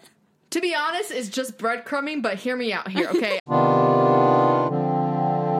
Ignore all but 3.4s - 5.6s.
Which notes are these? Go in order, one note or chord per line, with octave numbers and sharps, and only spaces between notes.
C3 D#3 B3 D4 F4
D3 F3 C4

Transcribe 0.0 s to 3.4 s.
to be honest, is just breadcrumbing, but hear me out here, okay?